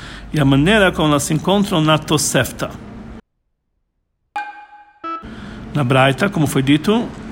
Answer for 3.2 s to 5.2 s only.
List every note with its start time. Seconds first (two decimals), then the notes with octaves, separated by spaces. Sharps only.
4.36 G#5 G6
5.04 E4